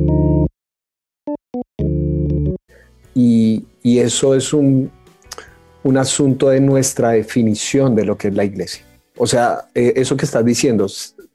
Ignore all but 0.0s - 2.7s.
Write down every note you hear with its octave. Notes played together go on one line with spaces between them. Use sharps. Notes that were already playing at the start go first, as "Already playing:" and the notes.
Already playing: D2 D3 F3
D#4
D4
B3
D2 D3 F3 G#3
F3
F#3